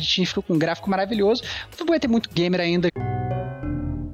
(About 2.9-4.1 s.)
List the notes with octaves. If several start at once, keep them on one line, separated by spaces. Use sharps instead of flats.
B1 G#2 B2 G4 F#5
C3 C#5
E1 D#2 D4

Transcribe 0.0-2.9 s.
de tinta fica com um gráfico maravilhoso, vai ter muito gamer ainda